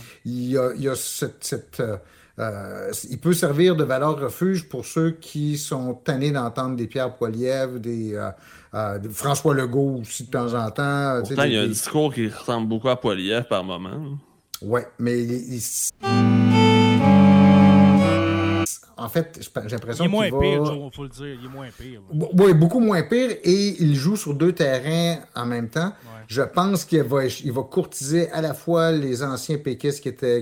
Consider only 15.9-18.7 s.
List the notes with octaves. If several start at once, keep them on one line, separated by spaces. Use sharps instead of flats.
A2 G3 B3 G4
A4
G2 D3 G3 C#4
G2 E3 G3 C#5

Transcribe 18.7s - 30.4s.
en fait, j'ai l'impression qu'il est moins pire, il faut le dire. Il est moins pire. Oui, beaucoup moins pire. Et il joue sur deux terrains en même temps. Je pense qu'il va, il va courtiser à la fois les anciens péquistes qui étaient,